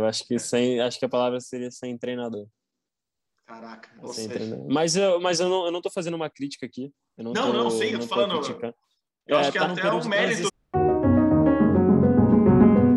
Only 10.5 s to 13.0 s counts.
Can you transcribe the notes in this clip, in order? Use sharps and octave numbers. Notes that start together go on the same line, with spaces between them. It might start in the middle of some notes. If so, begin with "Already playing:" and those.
D#2 D#3 F#4
D#4
B1 B2 C#4
D#4
D#2 D#3 D#4
C#4
F#1 F#2 D#3 G#3
F#3
F#1 F#2 C#3 G#3
B3
B1 B2 G#3
G#3
C#2 B2 F#3
G#3
B2 B3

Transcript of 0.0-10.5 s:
acho que sem, acho que a palavra seria sem treinador. Caraca, sem treinador. Mas eu, mas eu não, eu não tô fazendo uma crítica aqui. Não, não, tô, não, sim, eu tô, tô falando. Criticando. Eu é, acho que tá até um mérito